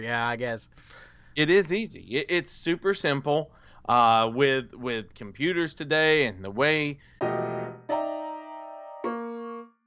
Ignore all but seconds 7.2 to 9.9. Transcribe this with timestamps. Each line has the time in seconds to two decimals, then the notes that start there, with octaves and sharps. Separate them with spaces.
7.21 E1 B2 F3 A3 G4 D#5
7.89 D#4 D5 E5 G5 A#5
9.04 A#3 C#6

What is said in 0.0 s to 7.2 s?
Yeah, I guess. It is easy. It, it's super simple. Uh, with with computers today and the way